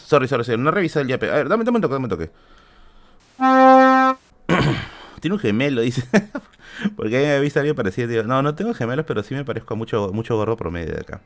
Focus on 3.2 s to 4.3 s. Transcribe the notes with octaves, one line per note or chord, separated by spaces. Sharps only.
C4